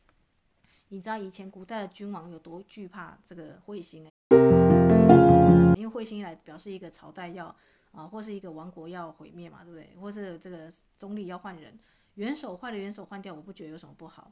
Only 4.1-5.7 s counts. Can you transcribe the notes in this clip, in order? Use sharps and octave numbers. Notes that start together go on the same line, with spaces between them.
C3 A#4
F2
F3
A3
C#3 F4 F5
F2
F3